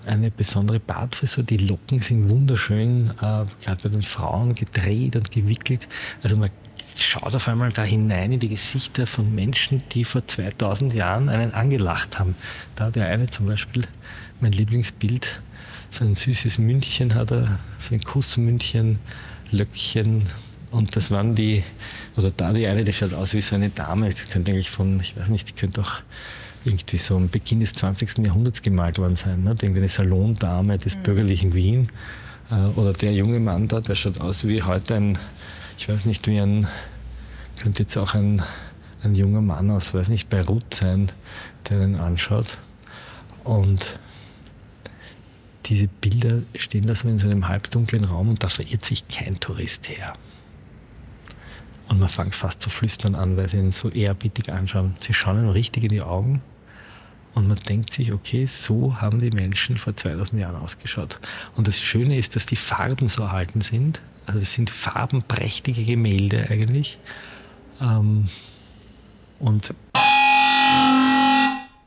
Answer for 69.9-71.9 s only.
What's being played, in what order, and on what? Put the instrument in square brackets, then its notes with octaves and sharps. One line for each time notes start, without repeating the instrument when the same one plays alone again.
[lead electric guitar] C4 G#5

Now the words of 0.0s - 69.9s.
eine besondere Bartfrisur. Die Locken sind wunderschön, äh, gerade bei den Frauen gedreht und gewickelt. Also man schaut auf einmal da hinein in die Gesichter von Menschen, die vor 2000 Jahren einen angelacht haben. Da hat der eine zum Beispiel, mein Lieblingsbild, so ein süßes Mündchen hat er, so ein Kussmündchen, Löckchen. Und das waren die, oder da die eine, die schaut aus wie so eine Dame. Die könnte eigentlich von, ich weiß nicht, die könnte auch irgendwie so am Beginn des 20. Jahrhunderts gemalt worden sein. Ne? Irgendwie eine Salondame des mhm. bürgerlichen Wien. Äh, oder der junge Mann da, der schaut aus wie heute ein ich weiß nicht, wie ein, könnte jetzt auch ein, ein junger Mann aus, weiß nicht, Beirut sein, der den anschaut. Und diese Bilder stehen da so in so einem halbdunklen Raum und da verirrt sich kein Tourist her. Und man fängt fast zu flüstern an, weil sie ihn so ehrerbietig anschauen. Sie schauen ihm richtig in die Augen und man denkt sich, okay, so haben die Menschen vor 2000 Jahren ausgeschaut. Und das Schöne ist, dass die Farben so erhalten sind. Also das sind farbenprächtige Gemälde eigentlich. Ähm, und